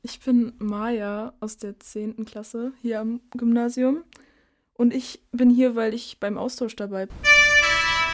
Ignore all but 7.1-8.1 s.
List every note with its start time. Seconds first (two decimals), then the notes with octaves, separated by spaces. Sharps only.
7.24 D5
7.61 E4